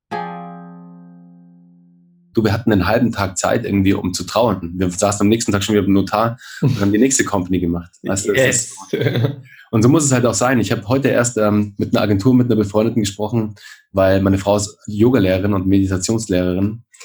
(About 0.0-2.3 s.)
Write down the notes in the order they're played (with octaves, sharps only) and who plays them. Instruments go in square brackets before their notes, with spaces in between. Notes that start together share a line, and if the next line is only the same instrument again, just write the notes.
[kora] F3 C4 G#4 D5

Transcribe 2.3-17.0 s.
Du, wir hatten einen halben Tag Zeit irgendwie, um zu trauern. Wir saßen am nächsten Tag schon wieder beim Notar und haben die nächste Company gemacht. Weißt du, yes. Und so muss es halt auch sein. Ich habe heute erst ähm, mit einer Agentur, mit einer Befreundeten gesprochen, weil meine Frau ist Yogalehrerin und Meditationslehrerin.